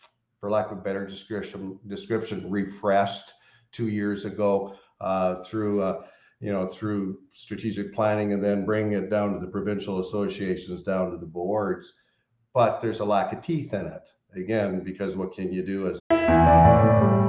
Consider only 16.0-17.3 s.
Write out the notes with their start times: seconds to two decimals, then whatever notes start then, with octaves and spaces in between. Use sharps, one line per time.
16.10 E4
16.28 E2
16.47 E3 D5
16.65 A2 D5
16.83 A2
17.01 G3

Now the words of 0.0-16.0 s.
for lack of a better description, description refreshed two years ago uh, through uh, you know, through strategic planning and then bring it down to the provincial associations, down to the boards. But there's a lack of teeth in it again because what can you do as